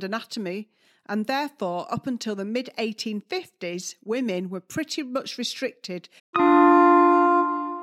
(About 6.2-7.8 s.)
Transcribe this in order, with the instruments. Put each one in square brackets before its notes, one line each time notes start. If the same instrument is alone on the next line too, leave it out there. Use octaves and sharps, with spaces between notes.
[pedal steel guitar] D4 D#6 [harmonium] F4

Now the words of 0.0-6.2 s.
anatomy, and therefore, up until the mid 1850s, women were pretty much restricted